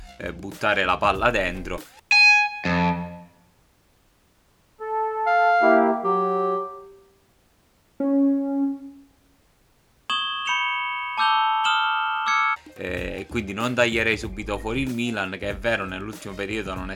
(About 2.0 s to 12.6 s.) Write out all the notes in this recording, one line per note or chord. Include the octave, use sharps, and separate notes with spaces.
G#5
F2
A4
F5
A#3 E4 G4
F#3 G4
C#4
C#6 D#6 G#6 E7 F#7 G7
B5 G6 C#7 E7 F7 G7
A5 D6 E6 G6 F7 G7
D#6 F6 E7 F#7 G7
D6 E6 F6 G#6 C#7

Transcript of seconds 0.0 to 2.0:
eh, buttare la palla dentro.